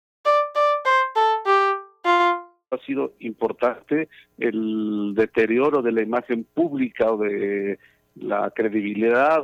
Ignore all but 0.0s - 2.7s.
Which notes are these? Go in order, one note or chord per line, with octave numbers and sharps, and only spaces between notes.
D5
D5
C5
A4
G4
F4